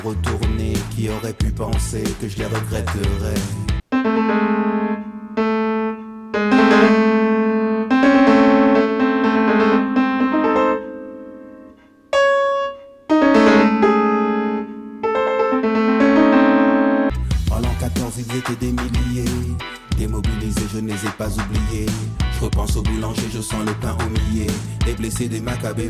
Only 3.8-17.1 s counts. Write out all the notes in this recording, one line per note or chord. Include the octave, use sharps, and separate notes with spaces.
C4
A3
A3
G#3
A3
G#3
C4
A3
G#3
A3
C4
C#4
C4
A3
A3
C4
A3
A3
G#3
A3
C4
C4
C4
D#4
A4
C5
C#5
D#4
C#4
A3
G#3
A3
G#4
A4
C5
C5
A4
C4
A3
A3
C4
C#4
D#4
C4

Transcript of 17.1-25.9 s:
En l'an 14, ils étaient des milliers. Démobilisés, je ne les ai pas oubliés. Je repense au boulanger, je sens le pain au millet. Des blessés, des macabées,